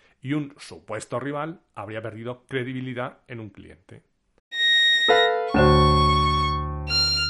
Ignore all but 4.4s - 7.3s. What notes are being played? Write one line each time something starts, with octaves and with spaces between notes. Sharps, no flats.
A#6
A4 B4 F5
D2 A2 D3 F#4 C5 C#6
F6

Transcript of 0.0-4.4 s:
y un supuesto rival habría perdido credibilidad en un cliente.